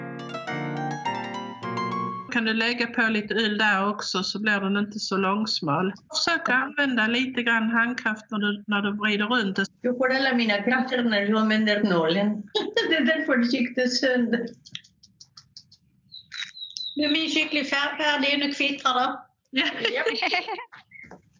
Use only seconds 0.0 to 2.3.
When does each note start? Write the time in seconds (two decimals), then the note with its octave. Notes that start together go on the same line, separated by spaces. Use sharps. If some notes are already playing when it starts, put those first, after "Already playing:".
Already playing: C#3 F3 A#3
0.19 D5
0.29 F5
0.34 E5
0.47 D3 F3 A#3 D#4 F#5
0.77 G5
0.91 G#5
1.05 A#2 G3 C4 A#5
1.15 A5
1.24 A#5
1.34 B5
1.62 B1 A#2 F#3 A#3 C6
1.77 C6
1.91 C#6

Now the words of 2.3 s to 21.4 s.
kan du lägga på lite ull där också så blir den inte så långsmal. Försök att använda lite grann handkraft när du, när du vrider runt det. Jag får alla mina krafter när jag använder nålen. det är därför det gick sönder. Nu är min kyckling fär- färdig, nu kvittrar det.